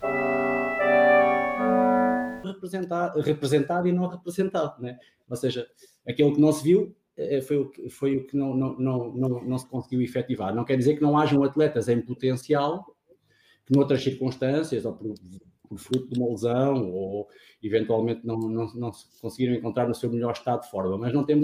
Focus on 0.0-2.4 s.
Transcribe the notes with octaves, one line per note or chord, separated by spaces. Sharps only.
C#3 G3 B3 E5
C#3 G3 B3 D5
C#5
A2 G3 B3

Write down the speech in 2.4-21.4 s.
representado, representado e não representado. Né? Ou seja, aquilo que não se viu eh, foi o que, foi o que não, não, não, não, não se conseguiu efetivar. Não quer dizer que não hajam atletas em potencial que noutras circunstâncias, ou por, por fruto de uma lesão, ou eventualmente não, não, não conseguiram encontrar no seu melhor estado de forma, mas não temos